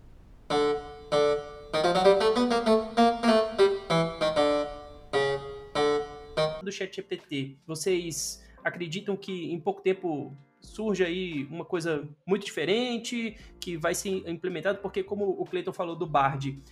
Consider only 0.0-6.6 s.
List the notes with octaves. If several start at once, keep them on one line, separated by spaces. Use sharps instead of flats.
D3
D3
D#3
F3
F#3
G3
A3
B3
A#3
A3
A#3
A#3
A3
G3
E3
D#3
D3
C#3
D3
D#3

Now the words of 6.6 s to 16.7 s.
do ChatGPT? Vocês acreditam que em pouco tempo surge aí uma coisa muito diferente que vai ser implementado, porque como o Cleiton falou do Bard,